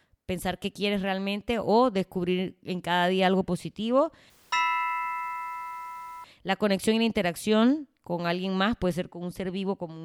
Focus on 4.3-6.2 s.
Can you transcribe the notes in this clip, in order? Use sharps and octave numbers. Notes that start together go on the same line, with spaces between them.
B5 E6 A6 B6 C7 E7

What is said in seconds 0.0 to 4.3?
pensar qué quieres realmente o descubrir en cada día algo positivo.